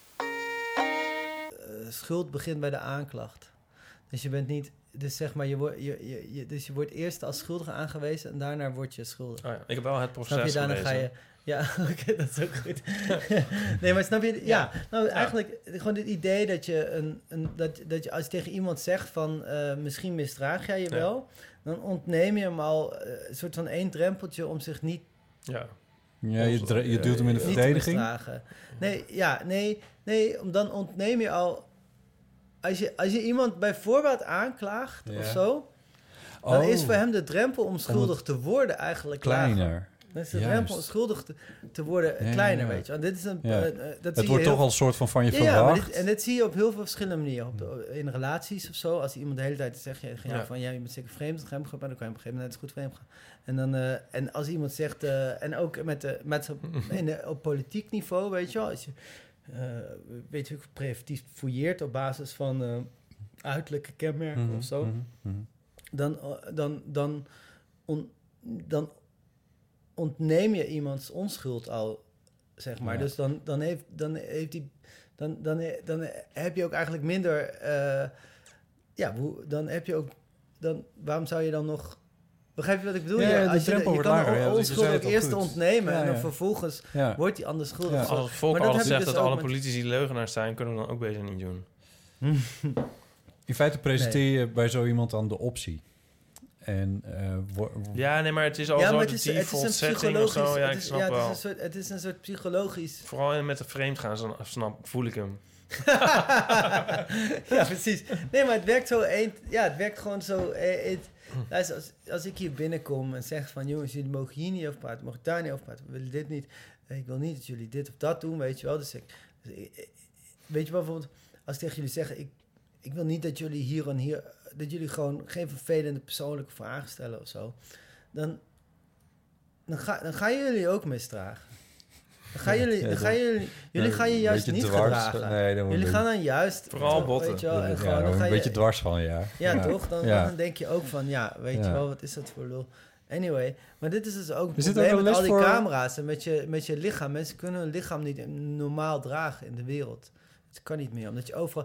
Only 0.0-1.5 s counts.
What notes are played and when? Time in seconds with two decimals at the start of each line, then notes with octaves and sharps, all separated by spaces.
0.20 C#3 A#4
0.77 C#4 D#4 F5 G5